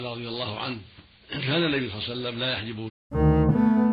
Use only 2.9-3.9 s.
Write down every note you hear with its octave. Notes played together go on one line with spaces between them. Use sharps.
D2 D#3
A3 B3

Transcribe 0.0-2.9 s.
رضي الله عنه كان النبي صلى الله عليه وسلم لا يحجبه